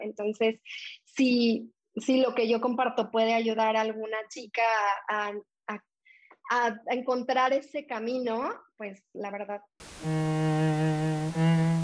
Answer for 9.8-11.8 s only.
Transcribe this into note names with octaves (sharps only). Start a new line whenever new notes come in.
D#3
E3